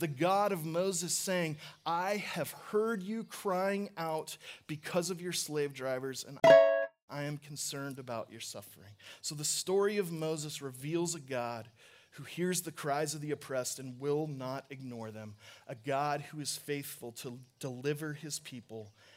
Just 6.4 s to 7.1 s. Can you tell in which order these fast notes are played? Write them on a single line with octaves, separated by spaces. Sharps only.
E5 A#5 C#5